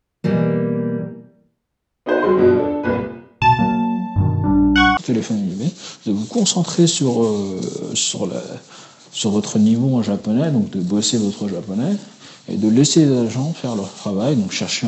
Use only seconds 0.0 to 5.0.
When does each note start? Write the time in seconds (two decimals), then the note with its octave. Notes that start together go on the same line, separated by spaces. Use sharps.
0.24 B2 E3 G3 A#3
2.06 B3 D#4 F#4 B4 C5
2.22 F#3 G3 G#4 C6
2.37 G2 B2 F3 F#3
2.57 D4 A4
2.83 C2 A#2 B4
3.42 B2 A5
3.59 F#3 A#3
4.16 G2 B2 D#3
4.44 A#1 G3 D4
4.76 F#5 C#6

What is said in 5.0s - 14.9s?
téléphone allumé, de vous concentrer sur, sur, la, sur votre niveau en japonais, donc de bosser votre japonais, et de laisser les agents faire leur travail, donc chercher